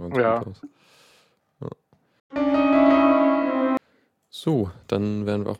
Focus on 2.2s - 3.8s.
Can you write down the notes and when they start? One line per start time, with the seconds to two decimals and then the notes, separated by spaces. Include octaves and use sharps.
2.36 C#4 D4
2.54 D#4
2.73 E4
2.86 E4
2.90 D#4
3.46 C4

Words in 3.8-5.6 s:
So, dann wären wir auch